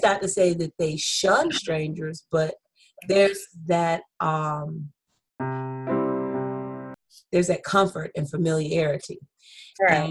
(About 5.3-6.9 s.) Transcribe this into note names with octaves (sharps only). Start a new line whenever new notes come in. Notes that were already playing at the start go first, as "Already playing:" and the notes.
C3
G3 C4 E4
C3